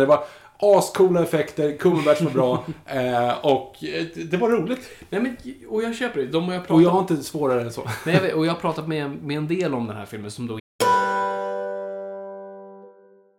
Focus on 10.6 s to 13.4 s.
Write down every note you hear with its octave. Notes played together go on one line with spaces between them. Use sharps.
G3 B4